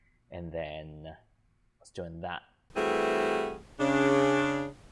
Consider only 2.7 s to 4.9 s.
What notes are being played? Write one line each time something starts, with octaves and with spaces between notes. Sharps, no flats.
E3 G3 A3 C4 F#4 G#4
C#3 D4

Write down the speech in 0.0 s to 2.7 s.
and then I was doing that